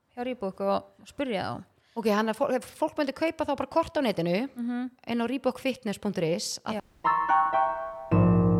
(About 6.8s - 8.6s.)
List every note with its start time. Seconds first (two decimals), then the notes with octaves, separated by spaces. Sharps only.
7.04 A#5 C6 C#6 E6 A6
7.29 G5 A#5 C#6 F#6
7.53 E5 G5 C#6
8.11 A#1 G#2 E7